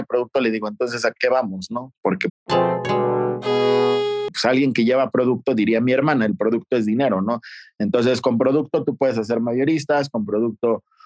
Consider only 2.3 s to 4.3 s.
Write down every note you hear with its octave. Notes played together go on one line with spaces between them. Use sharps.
B2 F3 G#3 A3 C4 A5
B2 D3 G3 G#3 C#5
B2 G#4